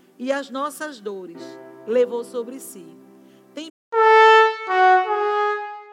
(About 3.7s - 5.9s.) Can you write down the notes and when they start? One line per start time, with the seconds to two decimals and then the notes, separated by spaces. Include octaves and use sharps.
3.94 A4
4.69 F#4
5.07 G#4